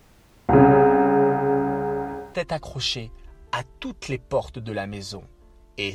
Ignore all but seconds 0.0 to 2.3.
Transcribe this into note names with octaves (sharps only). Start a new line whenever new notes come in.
C2 C#3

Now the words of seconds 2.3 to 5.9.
être accrochée à toutes les portes de la maison. Et